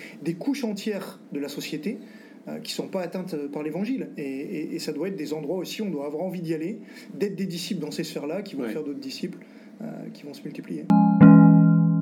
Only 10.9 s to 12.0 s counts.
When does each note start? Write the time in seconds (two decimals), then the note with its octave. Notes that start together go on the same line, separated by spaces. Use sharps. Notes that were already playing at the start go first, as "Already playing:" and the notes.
Already playing: F3 G#3 C#4 G#5
11.21 E3 G#3 C#4